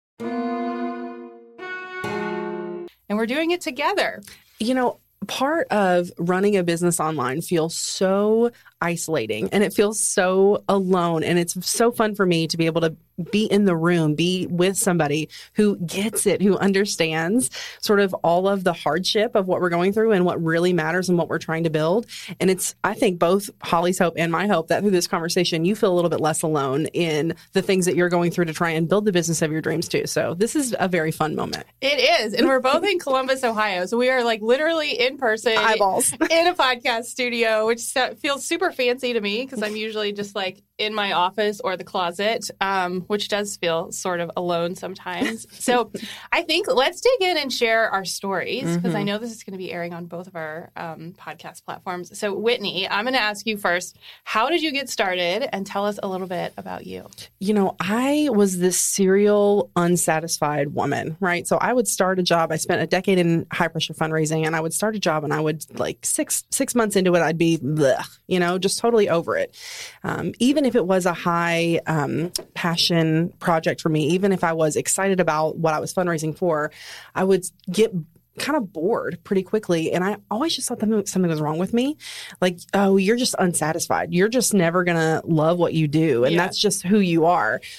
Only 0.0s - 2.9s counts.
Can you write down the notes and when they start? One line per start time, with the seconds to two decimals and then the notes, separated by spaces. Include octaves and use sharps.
0.20 A#3 B3 F4
1.59 F#4
2.04 F3 G#3 G#4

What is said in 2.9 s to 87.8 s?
And we're doing it together. You know, part of running a business online feels so isolating and it feels so alone. And it's so fun for me to be able to be in the room, be with somebody who gets it, who understands sort of all of the hardship of what we're going through and what really matters and what we're trying to build. And it's, I think, both Holly's hope and my hope that through this conversation, you feel a little bit less alone in the things that you're going through to try and build the business of your dreams too. So this is a very fun moment. It is. And we're both in Columbus, Ohio. So we are like literally in person, eyeballs, in a podcast studio, which feels super fancy to me because I'm usually just like in my office or the closet, um, which does feel sort of alone sometimes. so I think let's dig in and share our stories because mm-hmm. I know this is going to be airing on both of our um, podcast platforms. So, Whitney, I'm going to ask you first how did you get started and tell us a little bit about you? You know, I was this serial unsatisfied woman, right? So I would start a job. I spent a decade in high pressure fundraising and I would start a job and I would like six, six months into it, I'd be, bleh, you know, just totally over it. Um, even if it was a high um, passion project for me, even if I was excited about what I was fundraising for, I would get kind of bored pretty quickly. And I always just thought that something was wrong with me. Like, oh, you're just unsatisfied. You're just never going to love what you do. And yeah. that's just who you are.